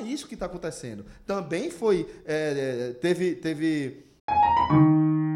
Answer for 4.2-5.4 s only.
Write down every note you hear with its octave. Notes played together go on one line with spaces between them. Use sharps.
G#5
A#5
B5
D#3 C#6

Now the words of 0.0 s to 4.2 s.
isso que está acontecendo. Também foi. é, é, teve, teve